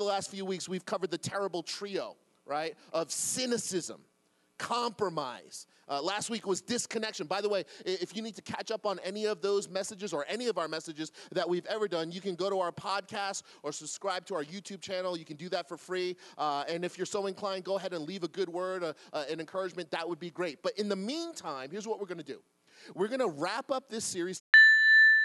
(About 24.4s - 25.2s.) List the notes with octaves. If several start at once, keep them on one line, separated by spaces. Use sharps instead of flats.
A6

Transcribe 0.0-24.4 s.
last few weeks, we've covered the terrible trio, right, of cynicism, compromise. Uh, last week was disconnection. By the way, if you need to catch up on any of those messages or any of our messages that we've ever done, you can go to our podcast or subscribe to our YouTube channel. You can do that for free. Uh, and if you're so inclined, go ahead and leave a good word, uh, uh an encouragement. That would be great. But in the meantime, here's what we're going to do we're going to wrap up this series